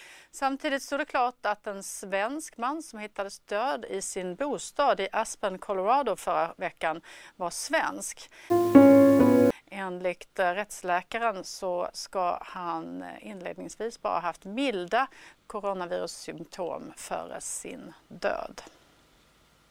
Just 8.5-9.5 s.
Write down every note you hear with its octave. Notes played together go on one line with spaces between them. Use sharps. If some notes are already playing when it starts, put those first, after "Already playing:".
Already playing: F4
C#4 C#5
B3 B4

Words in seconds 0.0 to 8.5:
Samtidigt stod det klart att en svensk man som hittades död i sin bostad i Aspen, Colorado förra veckan var svensk.